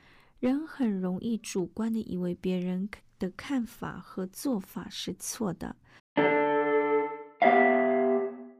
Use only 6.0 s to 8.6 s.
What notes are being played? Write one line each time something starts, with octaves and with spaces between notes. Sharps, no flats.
D4 A4
B3 G4 C#5 E5 F5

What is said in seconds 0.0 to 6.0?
人很容易主观的以为别人的看法和做法是错的。